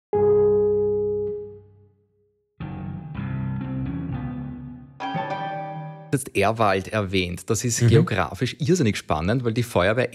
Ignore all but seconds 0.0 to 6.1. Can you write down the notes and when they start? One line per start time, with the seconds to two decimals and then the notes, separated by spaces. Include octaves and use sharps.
0.13 C2 G2 G#4
2.60 F#1 D#3
3.15 C2 G2 C3
3.61 C2 C4
3.85 B1 E2 C#4
4.12 C#2 B3
5.00 G3 C#4 G5
5.14 D#3 C#5 A5
5.30 G3 D5 G5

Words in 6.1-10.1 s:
jetzt Erwald erwähnt. Das ist mhm. geografisch irrsinnig spannend, weil die Feuerwehr